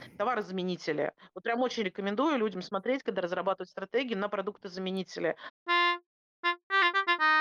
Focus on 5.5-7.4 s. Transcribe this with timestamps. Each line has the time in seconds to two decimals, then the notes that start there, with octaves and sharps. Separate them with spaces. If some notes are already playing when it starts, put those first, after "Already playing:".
5.68 F4
6.44 F4
6.71 G4
6.82 F4
6.94 G4
7.07 F4
7.20 D#4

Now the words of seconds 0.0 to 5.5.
товарозаменителя. Вот прям очень рекомендую людям смотреть, когда разрабатывают стратегии на продукты-заменители.